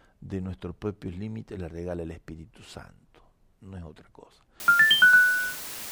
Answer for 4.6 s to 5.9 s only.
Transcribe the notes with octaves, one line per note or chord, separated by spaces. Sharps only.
F6
A6
G7
F#6
F#6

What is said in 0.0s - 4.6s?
de nuestros propios límites la regala el Espíritu Santo, no es otra cosa.